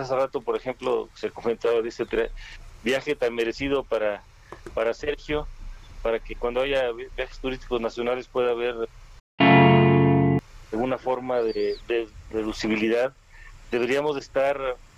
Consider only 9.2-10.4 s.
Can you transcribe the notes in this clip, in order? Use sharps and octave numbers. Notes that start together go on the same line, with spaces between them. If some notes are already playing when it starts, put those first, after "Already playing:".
F#2 C#3 A3 F4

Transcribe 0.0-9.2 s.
Hace rato, por ejemplo, se comentaba de este viaje tan merecido para, para Sergio, para que cuando haya viajes turísticos nacionales pueda haber